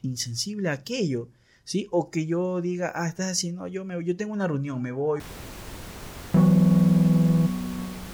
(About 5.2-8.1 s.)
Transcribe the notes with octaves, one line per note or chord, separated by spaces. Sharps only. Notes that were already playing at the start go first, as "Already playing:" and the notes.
E3 F#3 B3 C#6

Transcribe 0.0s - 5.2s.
Insensible a aquello. ¿Sí? O que yo diga, ah, estás haciendo, yo, me, yo tengo una reunión, me voy